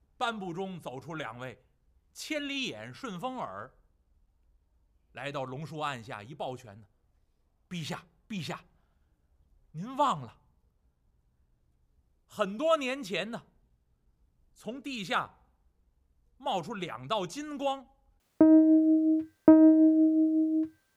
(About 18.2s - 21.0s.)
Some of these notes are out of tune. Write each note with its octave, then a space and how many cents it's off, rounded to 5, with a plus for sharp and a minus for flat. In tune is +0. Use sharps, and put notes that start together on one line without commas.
D#4 +25
D#4 +25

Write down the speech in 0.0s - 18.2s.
颁布中走出两位千里眼、顺风耳，来到龙树案下一抱拳呢：“陛下，陛下，您忘了很多年前呢，从地下冒出两道金光。”